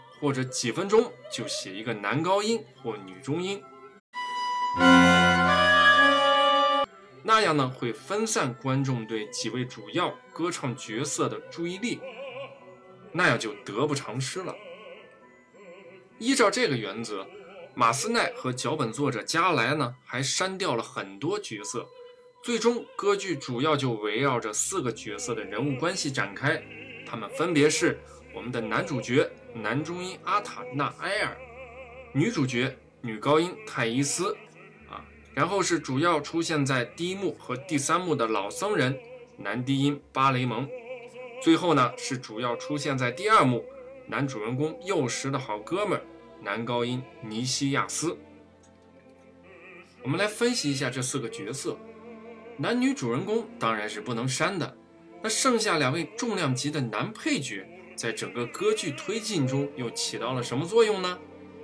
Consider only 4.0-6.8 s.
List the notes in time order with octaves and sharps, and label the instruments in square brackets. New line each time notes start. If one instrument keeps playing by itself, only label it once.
[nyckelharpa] B5
[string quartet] F2 C4 B5 [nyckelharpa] F4 F#5
[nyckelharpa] D5 [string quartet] D#5 G#6
[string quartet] C#4